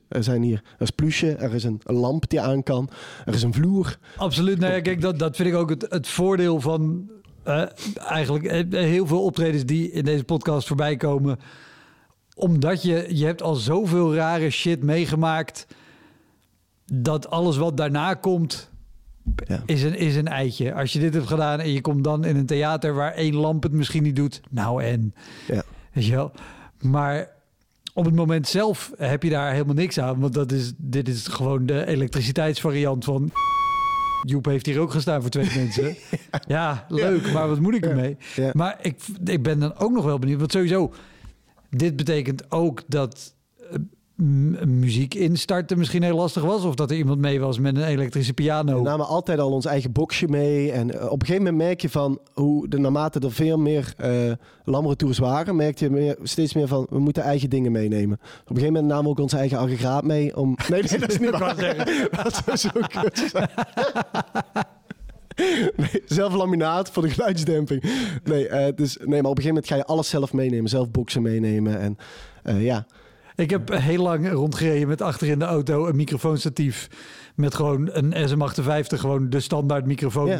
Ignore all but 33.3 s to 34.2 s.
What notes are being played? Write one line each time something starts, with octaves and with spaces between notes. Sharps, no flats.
C#6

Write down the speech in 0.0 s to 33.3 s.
Er zijn hier, er is plusje, er is een, lamp die aan kan, er is een vloer. Absoluut. Nou ja, kijk, dat, dat vind ik ook het, het voordeel van eh, eigenlijk eh, heel veel optredens die in deze podcast voorbij komen. Omdat je, je hebt al zoveel rare shit meegemaakt. Dat alles wat daarna komt, Ja. is een, is een eitje. Als je dit hebt gedaan en je komt dan in een theater waar één lamp het misschien niet doet. Nou en, Ja. weet je wel. Maar op het moment zelf heb je daar helemaal niks aan. Want dat is, dit is gewoon de elektriciteitsvariant van...